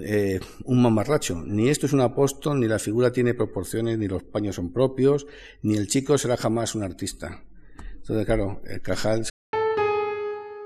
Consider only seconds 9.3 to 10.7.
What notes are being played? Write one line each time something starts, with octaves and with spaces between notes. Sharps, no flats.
A4
G#4